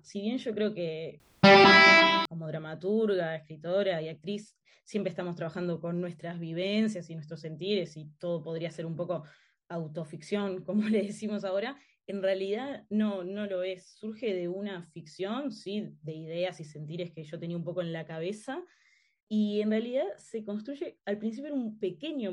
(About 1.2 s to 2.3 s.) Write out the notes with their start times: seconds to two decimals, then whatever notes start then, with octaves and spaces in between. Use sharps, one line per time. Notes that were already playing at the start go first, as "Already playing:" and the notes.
1.44 G3
1.54 G4
1.65 E4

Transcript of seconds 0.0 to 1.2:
si bien yo creo que